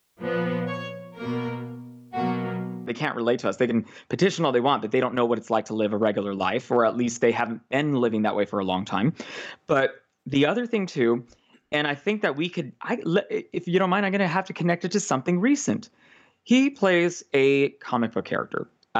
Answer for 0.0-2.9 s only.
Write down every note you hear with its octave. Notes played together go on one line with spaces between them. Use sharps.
A#2 F3 B3
C#5
B2 A#3 A#4
B2 F#3 A#3 F#4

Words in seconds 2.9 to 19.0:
They can't relate to us. They can petition all they want, but they don't know what it's like to live a regular life, or at least they haven't been living that way for a long time. But the other thing too, and I think that we could. I if you don't mind, I'm going to have to connect it to something recent. He plays a comic book character